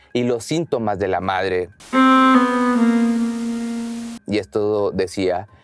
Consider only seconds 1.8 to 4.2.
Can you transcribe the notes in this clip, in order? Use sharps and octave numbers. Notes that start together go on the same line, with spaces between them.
C4
B3
A#3
A#3